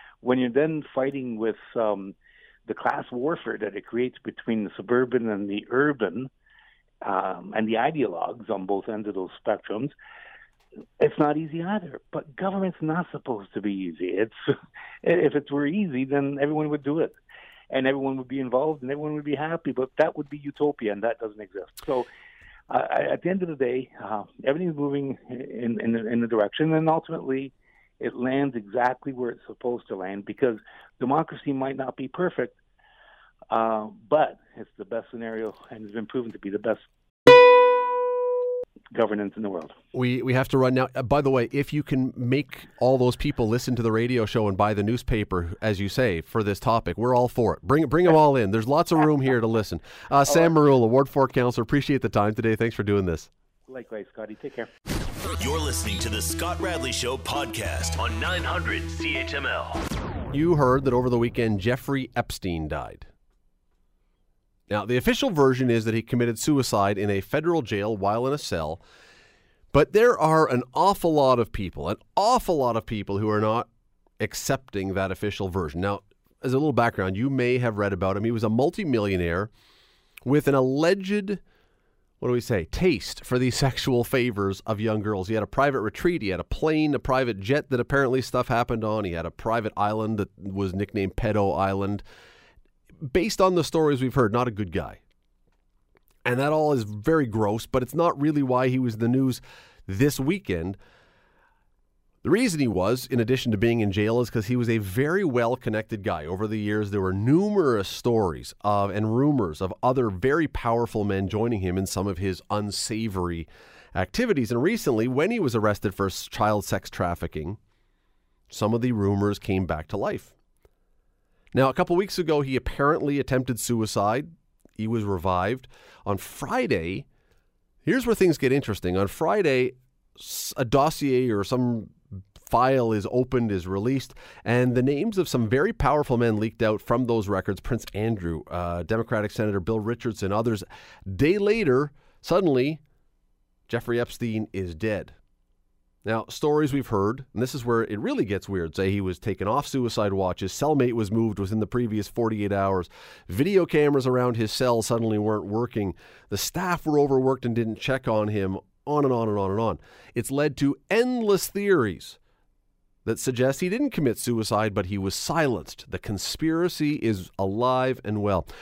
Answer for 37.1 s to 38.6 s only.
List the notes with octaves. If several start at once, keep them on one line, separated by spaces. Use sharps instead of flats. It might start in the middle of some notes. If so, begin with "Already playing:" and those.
B4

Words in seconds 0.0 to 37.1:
when you're then fighting with um, the class warfare that it creates between the suburban and the urban, um, and the ideologues on both ends of those spectrums, it's not easy either. But government's not supposed to be easy. It's if it were easy, then everyone would do it, and everyone would be involved, and everyone would be happy. But that would be utopia, and that doesn't exist. So. Uh, at the end of the day, uh, everything's moving in in, in the direction, and ultimately, it lands exactly where it's supposed to land because democracy might not be perfect, uh, but it's the best scenario and has been proven to be the best